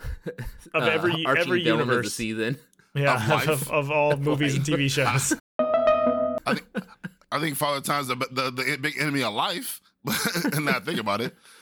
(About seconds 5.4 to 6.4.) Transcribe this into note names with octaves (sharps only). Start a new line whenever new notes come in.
B3 D#5
E5
D#5
B3